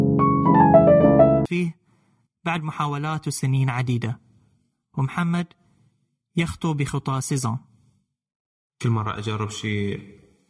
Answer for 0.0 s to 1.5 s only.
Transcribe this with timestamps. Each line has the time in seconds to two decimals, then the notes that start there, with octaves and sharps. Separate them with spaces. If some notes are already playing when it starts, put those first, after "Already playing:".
Already playing: F#1 E2 C#3 G#3
0.19 C#6
0.46 F#1 E2 C#3 G#3 B5
0.54 A5
0.60 G#5
0.74 E5
0.87 D5
1.00 C#2 C#3 E3 A3 D5
1.19 E5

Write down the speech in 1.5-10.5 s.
فيه بعد محاولات وسنين عديدة. ومحمد يخطو بخطى سيزان. كل مرة أجرب شيء